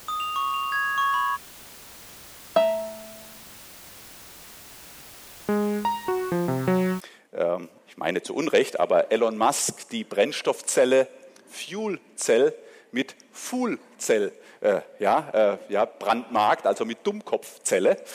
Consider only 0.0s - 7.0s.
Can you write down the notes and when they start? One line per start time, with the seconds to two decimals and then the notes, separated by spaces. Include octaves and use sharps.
0.08 D#6
0.20 F7
0.36 C#6
0.54 F7
0.72 G#6
0.98 C#6
1.14 B5
2.56 A3 E5 A#5
5.49 G#3
5.85 A#5
6.08 F#4
6.32 F3
6.48 C3
6.68 F#3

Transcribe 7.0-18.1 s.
ähm, ich meine zu Unrecht, aber Elon Musk die Brennstoffzelle Fuel Cell mit Full Cell äh, ja, äh, ja, brandmarkt, also mit Dummkopfzelle,